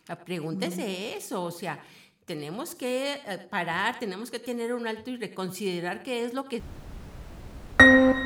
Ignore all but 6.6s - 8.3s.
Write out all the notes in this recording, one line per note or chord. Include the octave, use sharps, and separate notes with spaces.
C4 A#6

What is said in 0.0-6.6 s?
Pregúntese eso. O sea, tenemos que eh, parar, tenemos que tener un alto y reconsiderar qué es lo que